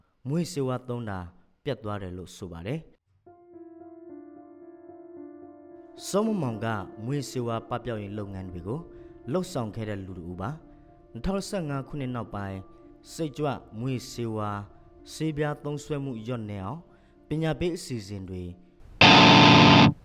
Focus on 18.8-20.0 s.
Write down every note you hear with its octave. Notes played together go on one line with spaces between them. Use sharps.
F#2 A#2 D3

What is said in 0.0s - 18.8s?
မွေးစေဝါသုံးတာပြတ်သွားတယ်လို့ဆိုပါတယ်။စောမမောင်ကမွေးစေဝါပပျောက်ရေးလုပ်ငန်းတွေကိုလှုပ်ဆောင်ခဲ့တဲ့လူတူပါ 2015ခုနှစ်နောက်ပိုင်း စိတ်ကြွမွေးစေဝါစေးပြားသုံးဆွဲမှုညွတ်နေအောင်ပညာပေးအစီအစဉ်တွေ